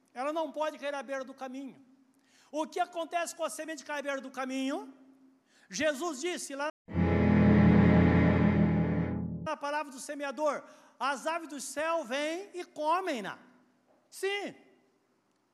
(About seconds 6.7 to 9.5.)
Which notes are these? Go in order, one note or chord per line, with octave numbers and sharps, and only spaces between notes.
F2 B2 D3 E3 G#3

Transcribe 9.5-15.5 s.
na palavra do semeador: as aves do céu vêm e comem-na. Sim,